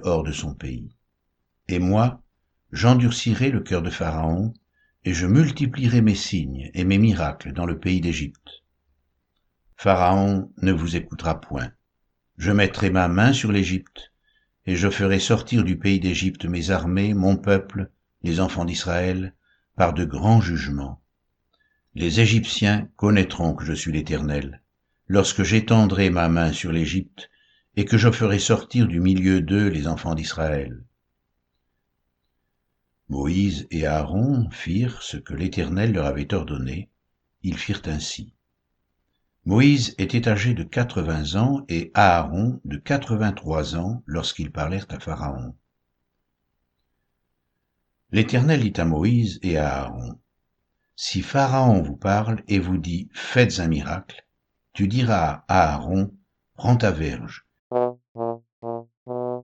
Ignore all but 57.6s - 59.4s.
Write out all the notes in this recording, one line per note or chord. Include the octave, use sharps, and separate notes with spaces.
B2
A#2
A#2
B2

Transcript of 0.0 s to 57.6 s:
hors de son pays. Et moi, j'endurcirai le cœur de Pharaon, et je multiplierai mes signes et mes miracles dans le pays d'Égypte. Pharaon ne vous écoutera point. Je mettrai ma main sur l'Égypte, et je ferai sortir du pays d'Égypte mes armées, mon peuple, les enfants d'Israël, par de grands jugements. Les Égyptiens connaîtront que je suis l'Éternel, lorsque j'étendrai ma main sur l'Égypte, et que je ferai sortir du milieu d'eux les enfants d'Israël. Moïse et Aaron firent ce que l'Éternel leur avait ordonné, ils firent ainsi. Moïse était âgé de quatre-vingts ans et Aaron de quatre-vingt-trois ans lorsqu'ils parlèrent à Pharaon. L'Éternel dit à Moïse et à Aaron, Si Pharaon vous parle et vous dit Faites un miracle, tu diras à Aaron, Prends ta verge